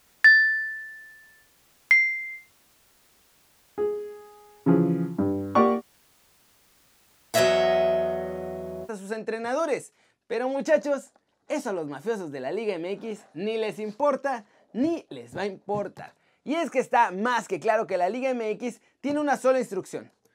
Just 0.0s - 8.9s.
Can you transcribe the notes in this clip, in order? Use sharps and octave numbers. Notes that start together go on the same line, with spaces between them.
A6
C7
G#4
C#3 E3 F3 G#4
G2
A#3 G4 D5 F#5 C#6
E2 F#3 C#5 D#5 E5 F#5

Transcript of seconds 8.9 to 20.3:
a sus entrenadores. Pero muchachos, eso a los mafiosos de la Liga MX ni les importa ni les va a importar. Y es que está más que claro que la Liga MX tiene una sola instrucción.